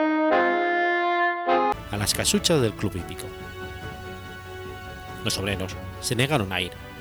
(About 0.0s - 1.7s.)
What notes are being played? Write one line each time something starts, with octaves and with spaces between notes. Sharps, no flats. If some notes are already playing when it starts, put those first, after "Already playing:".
Already playing: D#4
G#3 C4 F4
C4 F4 G#4